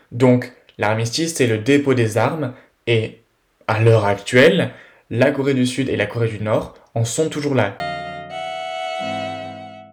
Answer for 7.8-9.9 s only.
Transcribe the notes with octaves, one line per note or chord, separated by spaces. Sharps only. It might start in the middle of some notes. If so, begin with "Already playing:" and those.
Already playing: F2 D3 F#3 D#5 F5
E5 F#5
G#2 E3 G#3 C4